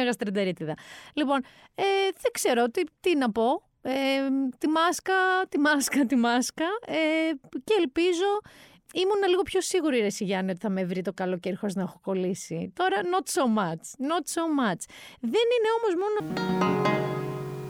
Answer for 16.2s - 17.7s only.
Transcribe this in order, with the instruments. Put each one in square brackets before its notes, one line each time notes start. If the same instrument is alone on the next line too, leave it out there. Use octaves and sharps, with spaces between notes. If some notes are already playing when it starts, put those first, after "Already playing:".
Already playing: [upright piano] D#3
F#3
[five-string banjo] A#4
[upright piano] F#3
[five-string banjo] G#3
[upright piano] C#3
[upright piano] D#3 [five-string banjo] G#3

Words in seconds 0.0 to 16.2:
γαστρεντερίτιδα. Λοιπόν, ε, δεν ξέρω τι, τι να πω. Ε, τη μάσκα, τη μάσκα, τη μάσκα ε, και ελπίζω Ήμουν λίγο πιο σίγουρη, Ρε Γιάννη, ότι θα με βρει το καλοκαίρι χωρίς να έχω κολλήσει. Τώρα, not so much. Not so much. Δεν είναι όμως μόνο